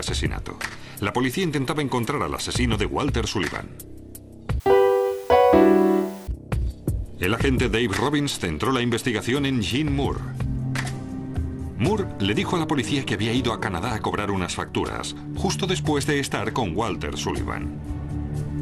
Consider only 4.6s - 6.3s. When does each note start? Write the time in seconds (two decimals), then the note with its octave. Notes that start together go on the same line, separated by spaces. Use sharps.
4.66 G4 B4
5.30 B4 C#5 F#5
5.53 G3 D4 E4 F#4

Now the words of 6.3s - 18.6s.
El agente Dave Robbins centró la investigación en Jean Moore. Moore le dijo a la policía que había ido a Canadá a cobrar unas facturas, justo después de estar con Walter Sullivan.